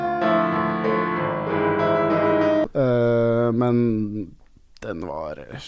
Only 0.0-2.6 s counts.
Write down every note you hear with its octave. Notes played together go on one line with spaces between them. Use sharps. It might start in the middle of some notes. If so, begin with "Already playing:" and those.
Already playing: D2 F4
D3 F3 A3 E4
D2
D3 F3 A3
G#1
G2 E3 G#3
G#1 E4
E4
G2 E3 G#3 D#4
D#4
D#4